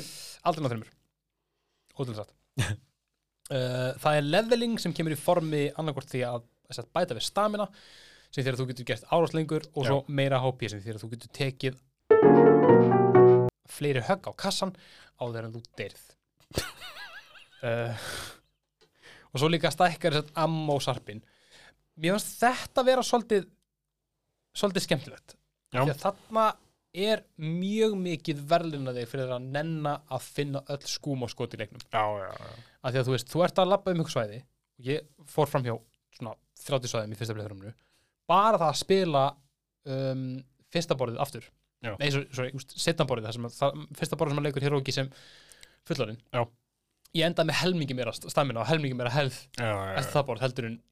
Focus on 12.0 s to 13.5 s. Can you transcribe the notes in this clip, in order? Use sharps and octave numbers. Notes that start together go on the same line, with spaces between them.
A4
D3 F#3 A#3 C#4 F4 G#4
A#4
A4
B4
B2 F#3 A#3 A#4
G4
B2 F#3 B3 F#4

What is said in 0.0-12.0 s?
aldrei náð þreymur ótrúlega satt uh, það er leveling sem kemur í formi annarkvort því að bæta við stamina sem að þú getur gert áráslengur og svo meira HP sem að þú getur tekið